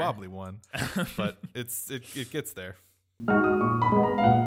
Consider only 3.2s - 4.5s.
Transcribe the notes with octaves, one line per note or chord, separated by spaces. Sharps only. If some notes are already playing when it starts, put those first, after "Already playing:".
Already playing: A#2
G#3 D#4 F#4 F6
D#6
A#2 C#6
B5
G#3 B3
A#5
F5
A#2 F#5